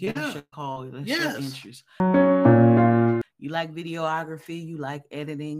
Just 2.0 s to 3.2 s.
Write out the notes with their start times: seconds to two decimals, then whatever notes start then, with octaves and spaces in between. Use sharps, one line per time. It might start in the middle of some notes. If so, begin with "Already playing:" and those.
Already playing: F#3
2.14 C#4
2.45 A#2
2.77 F4